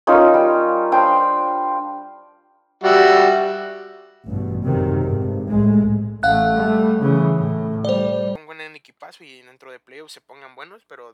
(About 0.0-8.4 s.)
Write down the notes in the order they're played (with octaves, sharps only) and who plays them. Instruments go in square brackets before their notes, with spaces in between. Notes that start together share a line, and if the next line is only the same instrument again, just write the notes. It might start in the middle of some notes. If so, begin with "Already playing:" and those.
[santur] C#4 D#4 F4 A#4
G3
D4 C5 G5 A5
[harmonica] G3 F#4 E5
[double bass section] A1 G2 B2
F#2 C3 D#3
G#1 G2
C2 A2 G#3
[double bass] A1 A3 [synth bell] F5 F#5 F#6
[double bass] G3 A3
C#3 E3
A2
[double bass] G3 [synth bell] C5 D5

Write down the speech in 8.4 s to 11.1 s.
un buen equipazo y dentro de playoffs se pongan buenos, pero